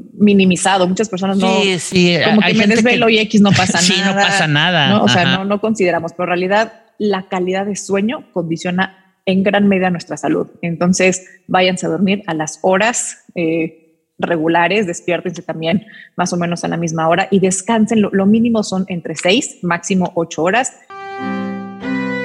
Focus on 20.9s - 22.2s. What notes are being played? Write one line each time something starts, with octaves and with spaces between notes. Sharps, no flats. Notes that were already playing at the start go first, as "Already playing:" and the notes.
Already playing: G4
A2 G3 C4
C3 G3 C4 B4